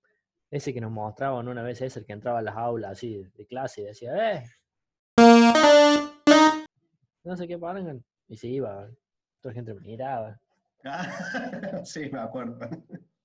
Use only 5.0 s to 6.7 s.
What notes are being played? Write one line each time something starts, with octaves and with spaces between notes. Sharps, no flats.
A#3
D#4
D4
D4
D#4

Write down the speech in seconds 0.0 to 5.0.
Ese que nos mostraban una vez es el que entraba a las aulas así de clase y decía, eh,